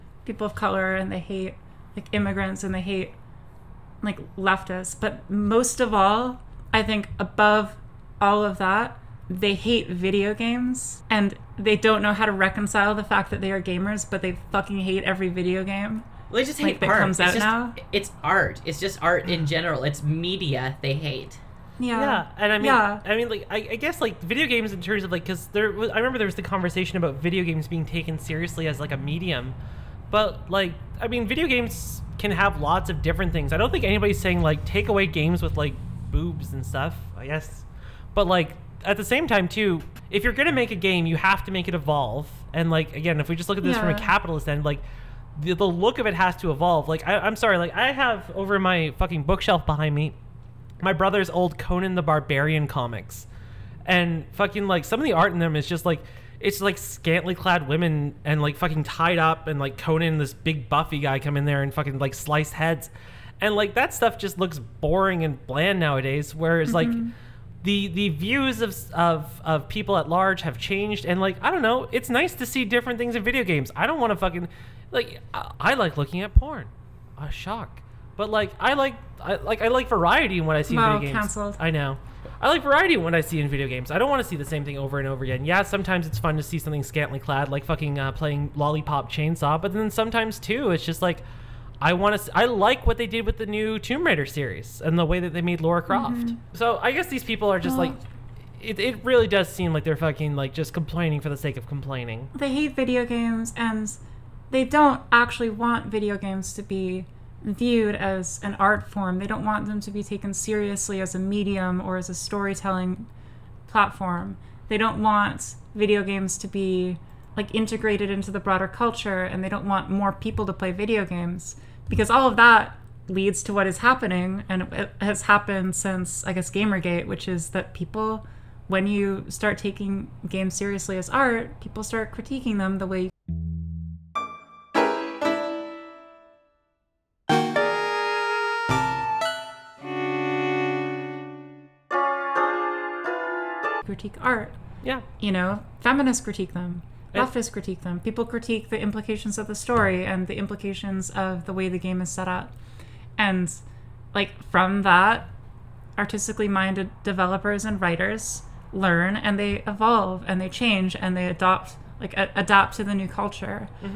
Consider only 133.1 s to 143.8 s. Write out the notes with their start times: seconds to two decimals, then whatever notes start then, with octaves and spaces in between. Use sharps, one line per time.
133.28 E2
134.15 D6
134.74 C#4 E4 G4 G#4 A#4 B4
135.21 D4 E4
137.29 D#3 A#3 F#4 G5
137.56 G#4 A#4 D5
138.69 A1 C3 A5 D6
139.21 E5 F#6
139.82 C#3 D4 F#4
141.91 C#4 F4 D5
142.35 D4 F4 G#4 C5
143.04 E4 F4 B4
143.63 G#4 A4 D5 A5